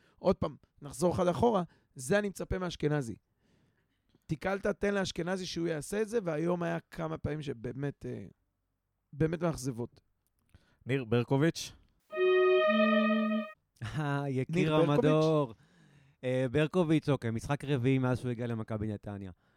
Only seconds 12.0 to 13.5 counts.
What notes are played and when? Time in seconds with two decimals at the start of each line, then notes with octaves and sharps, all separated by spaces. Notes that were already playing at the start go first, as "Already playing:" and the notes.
12.17 F#4 D#5
12.68 A3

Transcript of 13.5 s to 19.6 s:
אה, יקיר ברקוביץ'? המדור. אה, ברקוביץ', אוקיי, משחק רביעי מאז שהוא הגיע למכבי נתניה.